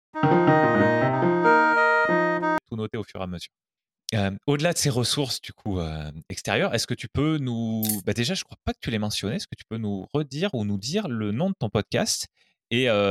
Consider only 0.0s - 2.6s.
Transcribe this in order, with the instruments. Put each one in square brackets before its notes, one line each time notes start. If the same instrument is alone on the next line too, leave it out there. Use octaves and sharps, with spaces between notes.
[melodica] D#4
[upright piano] D#3
F3
[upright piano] D#3 [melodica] D#5
[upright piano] A#2
G#2
[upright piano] A#2 [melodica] D#4
[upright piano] C3
[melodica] D#4
[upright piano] F3
[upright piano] A#3 [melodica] A#4
[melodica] D#5
[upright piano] F3 [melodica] D#4
[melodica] D#4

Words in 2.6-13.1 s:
de tout noter au fur et à mesure. Au-delà de ces ressources extérieures, est-ce que tu peux nous, bah déjà je crois pas que tu l'aies mentionné, est-ce que tu peux nous redire ou nous dire le nom de ton podcast et